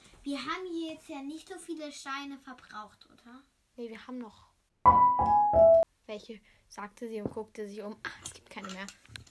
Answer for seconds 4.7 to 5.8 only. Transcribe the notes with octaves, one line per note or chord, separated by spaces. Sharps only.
B5
G#5
E5